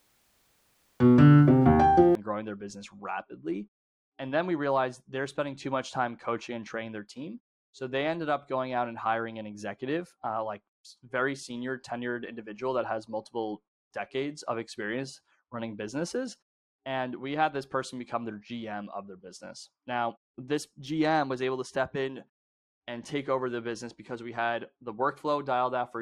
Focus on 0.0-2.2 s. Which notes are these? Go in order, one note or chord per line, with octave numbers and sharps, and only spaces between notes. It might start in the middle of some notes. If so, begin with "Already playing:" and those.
B2
D3
C3
D#2
G5
F3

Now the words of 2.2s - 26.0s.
and growing their business rapidly. And then we realized they're spending too much time coaching and training their team. So they ended up going out and hiring an executive, uh, like very senior, tenured individual that has multiple decades of experience running businesses. And we had this person become their GM of their business. Now, this GM was able to step in and take over the business because we had the workflow dialed out for